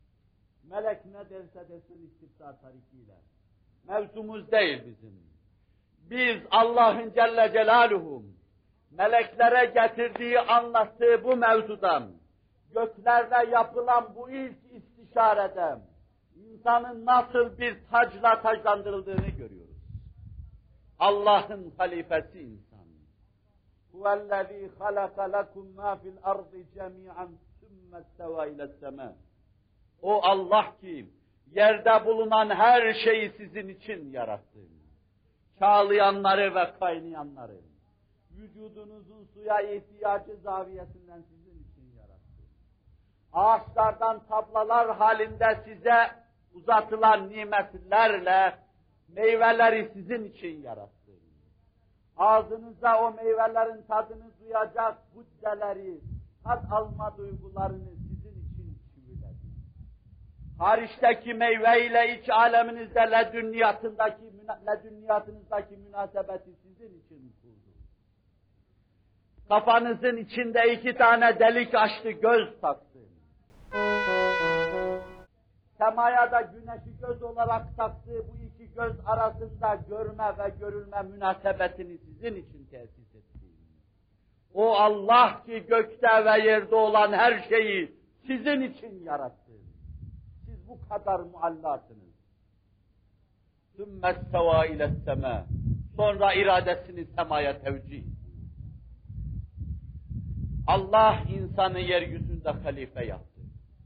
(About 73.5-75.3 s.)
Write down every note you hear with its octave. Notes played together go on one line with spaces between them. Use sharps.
G#3 B4
F#3
E3
F#3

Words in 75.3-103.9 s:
Semaya da güneşi göz olarak taktığı bu iki göz arasında görme ve görülme münasebetini sizin için tesis etti. O Allah ki gökte ve yerde olan her şeyi sizin için yarattı. Siz bu kadar muallasınız. ثُمَّ اسْتَوَى اِلَى السَّمَا Sonra iradesini semaya tevcih. Allah insanı yeryüzünde halife yaptı.